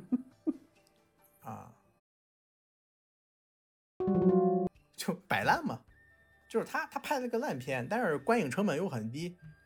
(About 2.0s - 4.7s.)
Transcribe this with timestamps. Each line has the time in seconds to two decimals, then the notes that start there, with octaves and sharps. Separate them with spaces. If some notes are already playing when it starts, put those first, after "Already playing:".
4.00 F#4
4.07 G3
4.15 F3
4.22 F#3
4.29 F4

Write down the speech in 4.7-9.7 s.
就摆烂嘛，就是他他拍了个烂片，但是观影成本又很低，